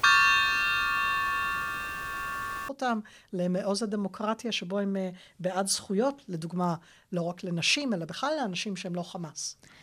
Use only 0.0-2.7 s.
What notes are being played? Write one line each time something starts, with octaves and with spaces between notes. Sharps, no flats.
C#6 D6 F6 G6 A6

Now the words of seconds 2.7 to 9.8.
אותם למעוז הדמוקרטיה שבו הם אה, בעד זכויות, לדוגמה, לא רק לנשים, אלא בכלל לאנשים שהם לא חמאס.